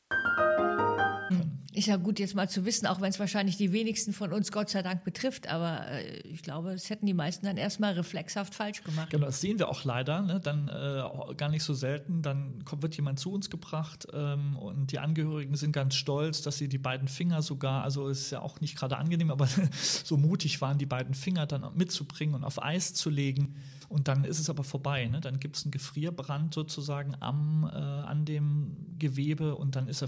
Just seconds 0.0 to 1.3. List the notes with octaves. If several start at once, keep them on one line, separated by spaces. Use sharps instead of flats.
G6
F6
F3 D#5 D#6
G#3 F4 F5
G#2 A#4 A#5
G3 G5 G6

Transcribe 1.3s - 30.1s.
hm. können. Ist ja gut jetzt mal zu wissen, auch wenn es wahrscheinlich die wenigsten von uns Gott sei Dank betrifft, aber äh, ich glaube, es hätten die meisten dann erstmal reflexhaft falsch gemacht. Genau, das sehen wir auch leider, ne? dann äh, gar nicht so selten, dann kommt, wird jemand zu uns gebracht ähm, und die Angehörigen sind ganz stolz, dass sie die beiden Finger sogar, also ist ja auch nicht gerade angenehm, aber so mutig waren die beiden Finger dann mitzubringen und auf Eis zu legen. Und dann ist es aber vorbei. Ne? Dann gibt es einen Gefrierbrand sozusagen am, äh, an dem Gewebe und dann ist er